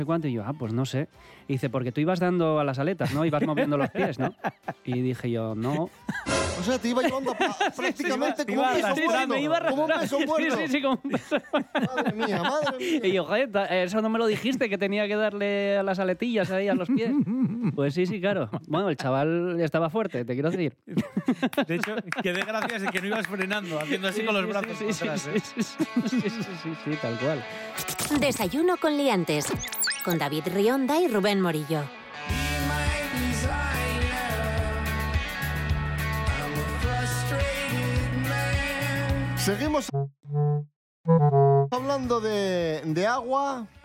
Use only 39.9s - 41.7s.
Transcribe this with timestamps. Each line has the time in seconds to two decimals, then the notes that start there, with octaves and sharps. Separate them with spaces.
39.93 C#3
40.27 D3
41.08 E3
41.19 D3
41.31 C#3